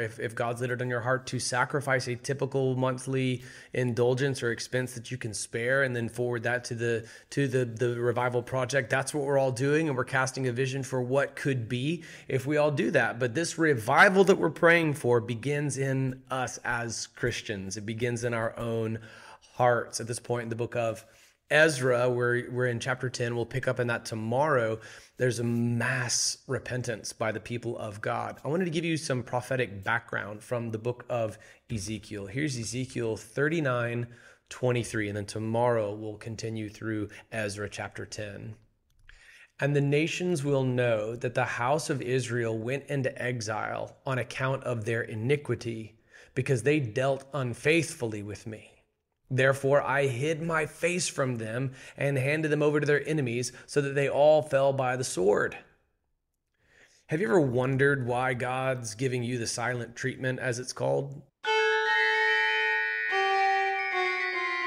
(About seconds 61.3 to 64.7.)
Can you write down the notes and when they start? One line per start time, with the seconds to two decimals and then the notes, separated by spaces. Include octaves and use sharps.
61.45 A4 F#6
61.59 G#6
61.72 A6
61.86 A4 A#6
61.95 C7
62.00 B6
62.14 C#7
62.27 D7
62.48 D#7
63.10 G4
63.52 D7
63.66 D7
63.79 C#7
63.92 F#4 C7
64.06 C7
64.20 B6
64.34 F4 C7